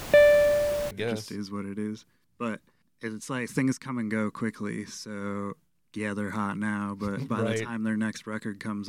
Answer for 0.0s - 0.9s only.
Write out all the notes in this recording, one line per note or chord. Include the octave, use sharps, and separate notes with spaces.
D5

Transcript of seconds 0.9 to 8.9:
guess It just is what it is. But it's like things come and go quickly. So yeah, they're hot now, but by Right. the time their next record comes